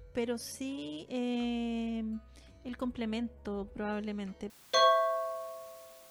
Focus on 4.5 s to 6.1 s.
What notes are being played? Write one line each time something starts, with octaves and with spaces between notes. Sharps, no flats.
C5 E5 C#6